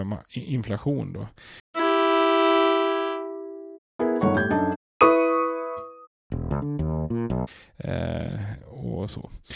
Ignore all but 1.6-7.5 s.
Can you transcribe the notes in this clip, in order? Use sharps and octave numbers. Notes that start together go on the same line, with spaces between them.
E4 G4
B3 E4 G#4 A#4
G1 D#3 A3 C#5 F#5 C#6
A2 G3 G6 G#6
F#2 D4 D#4 A4 D#5 A5
E4 B4 C#6 D#6 D#7
E1
C#2
D3
D#2
A#2
B1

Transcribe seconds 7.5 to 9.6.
Eh, och så.